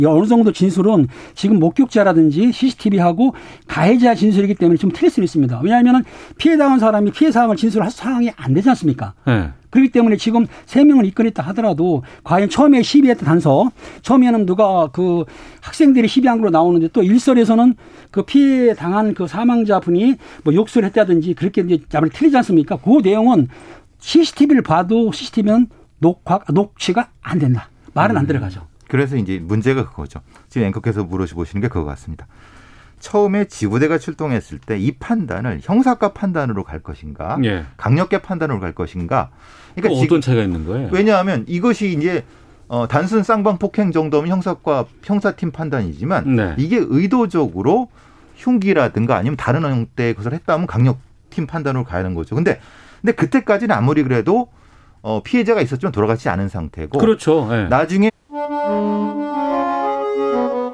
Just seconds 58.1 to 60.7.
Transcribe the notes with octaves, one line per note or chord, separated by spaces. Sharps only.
D4
D4
G#3
D4
D4
D4
C#4
F4
C#4
G#4
G#4
C#4
B3
B3